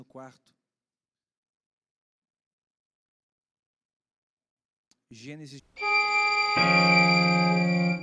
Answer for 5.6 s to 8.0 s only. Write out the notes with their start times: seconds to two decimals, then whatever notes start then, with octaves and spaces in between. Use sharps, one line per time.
5.82 G#4 D7
6.57 D#3 F3 C#4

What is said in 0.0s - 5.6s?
quarto. Gênesis